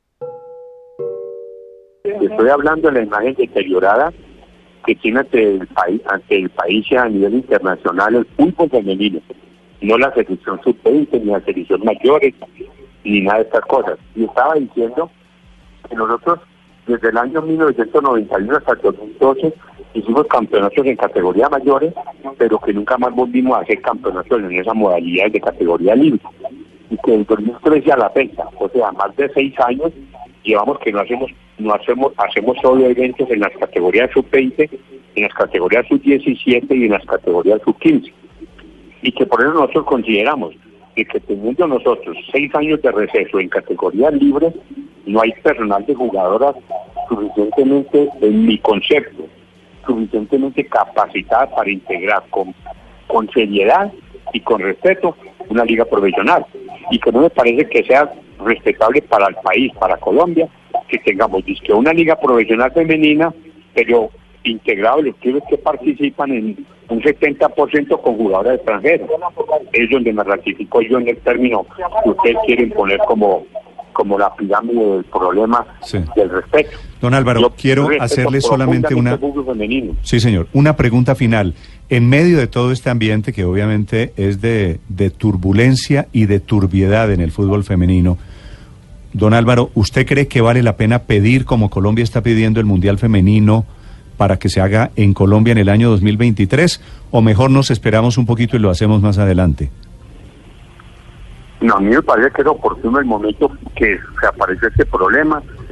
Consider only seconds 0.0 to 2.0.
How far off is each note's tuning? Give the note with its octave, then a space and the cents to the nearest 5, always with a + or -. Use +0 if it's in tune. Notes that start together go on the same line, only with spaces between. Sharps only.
B4 +0 G#5 +0
G4 -10 A#4 +25 D5 -40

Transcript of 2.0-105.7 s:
Estoy hablando de la imagen deteriorada que tiene ante el país, ante el país y a nivel internacional el fútbol femenino, no la selección sub-20 ni la selección mayores ni nada de estas cosas. Y estaba diciendo que nosotros desde el año 1991 hasta el 2012 hicimos campeonatos en categoría mayores, pero que nunca más volvimos a hacer campeonatos en esa modalidad de categoría libre y que el 2013 a la fecha, o sea, más de seis años, llevamos que no hacemos, no hacemos, hacemos solo eventos en las categorías sub-20, en las categorías sub-17 y en las categorías sub-15. Y que por eso nosotros consideramos que, que teniendo nosotros seis años de receso en categorías libres, no hay personal de jugadoras suficientemente, en mi concepto, suficientemente capacitada para integrar con, con seriedad y con respeto una liga profesional y que no me parece que sea respetable para el país, para Colombia, que tengamos que una liga profesional femenina, pero integrado los clubes que participan en un 70% con jugadores extranjeros. Es donde me ratifico yo en el término que ustedes quieren poner como como la pirámide del problema del respeto. Don Álvaro, quiero hacerle solamente una... Sí, señor. Una pregunta final. En medio de todo este ambiente que obviamente es de, de turbulencia y de turbiedad en el fútbol femenino, don Álvaro, ¿usted cree que vale la pena pedir, como Colombia está pidiendo el Mundial Femenino, para que se haga en Colombia en el año 2023? ¿O mejor nos esperamos un poquito y lo hacemos más adelante? No, a mí me parece que es oportuno el momento que se aparece este problema,